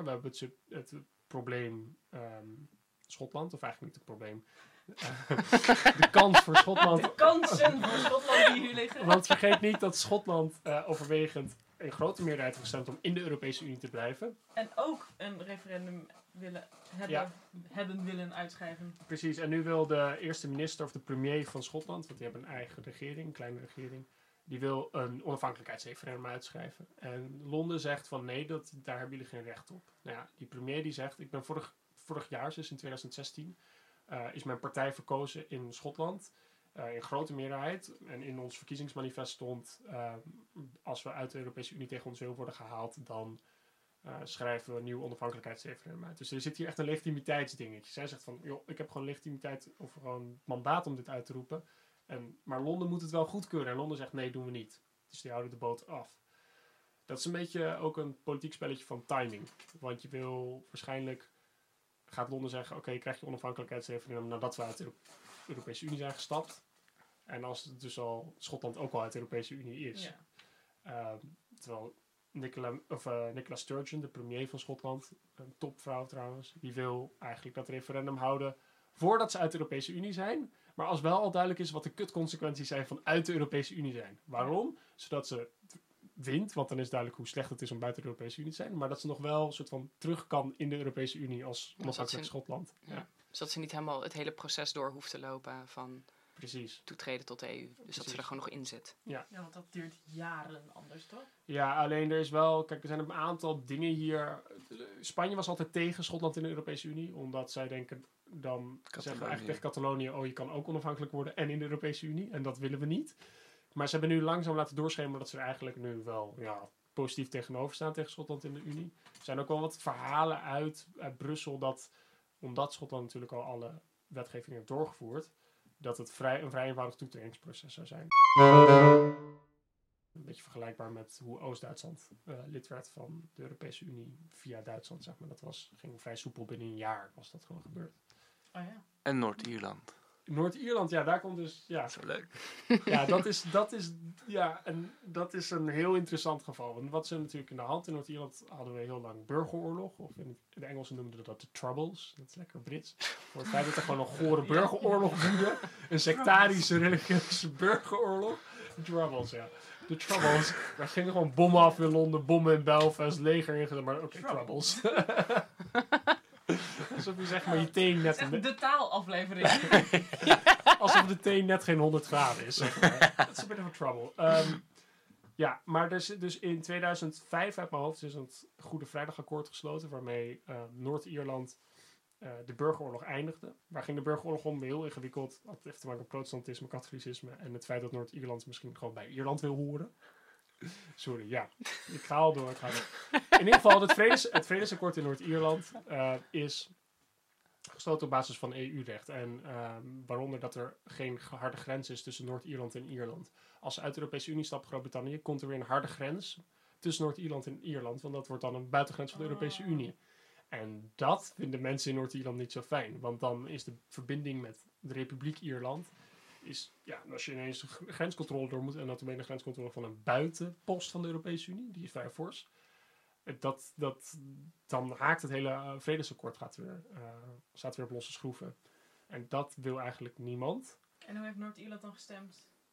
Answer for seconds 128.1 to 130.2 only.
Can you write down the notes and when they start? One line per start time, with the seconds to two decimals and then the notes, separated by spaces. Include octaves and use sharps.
128.11 C#6
128.24 C6
128.38 C#3 B5
128.52 D3
128.66 C#3
128.81 D3